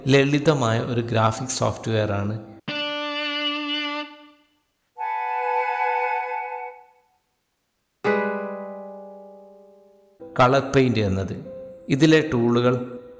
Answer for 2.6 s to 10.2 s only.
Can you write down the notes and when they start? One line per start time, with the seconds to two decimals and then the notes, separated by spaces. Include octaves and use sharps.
2.69 D4
4.97 B4 F#5 G#5 A5
8.04 G3 G#3 G#4 B4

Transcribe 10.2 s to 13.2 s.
കളർ പെയിന്റ് എന്നത്. ഇതിലെ ടൂളുകൾ